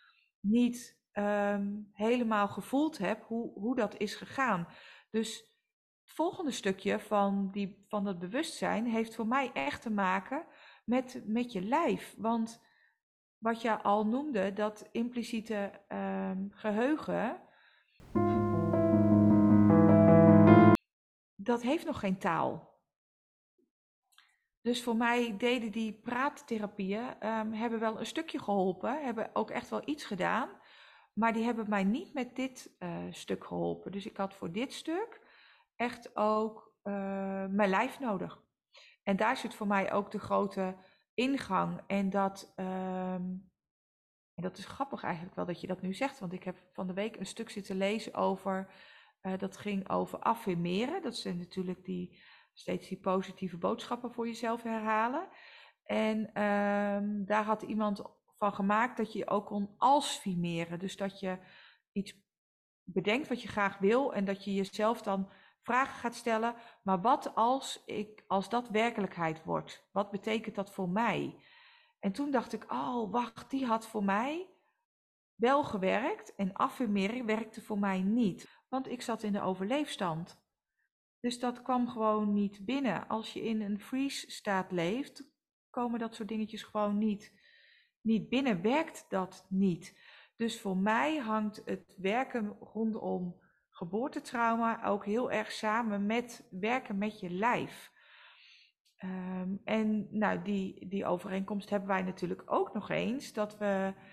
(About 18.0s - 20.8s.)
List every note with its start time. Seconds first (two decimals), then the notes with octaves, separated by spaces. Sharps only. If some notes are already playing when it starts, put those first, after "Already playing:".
18.15 G#2 F4
18.34 G#2
18.53 E3
18.73 E3 E4
18.92 G#2
19.12 G#2
19.30 G#2
19.50 G#2
19.70 E3
19.89 G#2 E4
20.08 E3
20.27 G#2
20.47 A2 F4